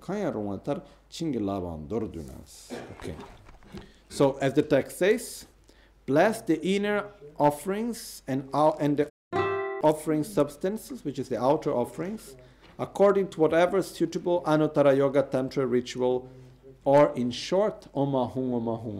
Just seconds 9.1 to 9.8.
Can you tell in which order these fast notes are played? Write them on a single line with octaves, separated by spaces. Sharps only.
F4 G4 E5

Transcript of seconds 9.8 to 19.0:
offering substances, which is the outer offerings, according to whatever suitable Anuttara Yoga Tantra ritual, or in short, Omahum, Omahum,